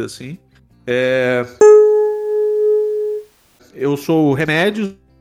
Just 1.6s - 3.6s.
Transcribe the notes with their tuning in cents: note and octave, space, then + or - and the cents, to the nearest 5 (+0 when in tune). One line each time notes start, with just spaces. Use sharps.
G#4 +35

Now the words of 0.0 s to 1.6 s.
assim. É,